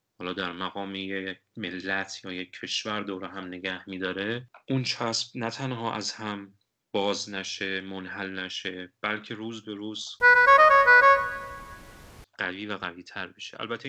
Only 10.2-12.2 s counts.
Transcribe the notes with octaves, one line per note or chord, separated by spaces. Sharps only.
B4
B4
C#5
D#5
C#5
B4
C#5